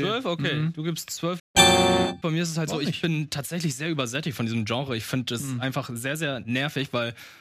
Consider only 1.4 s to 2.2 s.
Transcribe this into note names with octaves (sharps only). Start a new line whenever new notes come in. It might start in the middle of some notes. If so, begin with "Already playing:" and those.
F2 A#2 F#3 G5 A5 D6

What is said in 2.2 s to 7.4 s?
Bei mir ist es halt so, Warum ich nicht? bin tatsächlich sehr übersättigt von diesem Genre. Ich finde es Mhm. einfach sehr, sehr nervig, weil